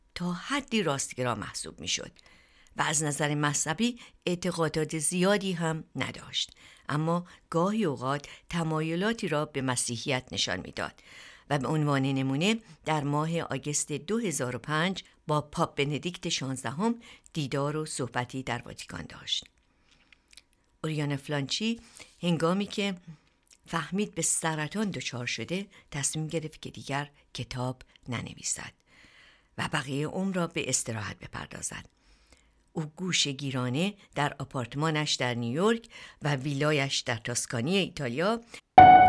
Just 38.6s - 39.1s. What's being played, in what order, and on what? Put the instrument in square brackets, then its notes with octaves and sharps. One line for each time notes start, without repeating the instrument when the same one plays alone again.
[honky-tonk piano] F#5